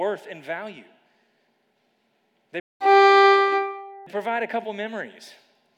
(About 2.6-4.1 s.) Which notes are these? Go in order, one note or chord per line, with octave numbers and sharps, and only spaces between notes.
G4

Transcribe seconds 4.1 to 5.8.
provide a couple memories.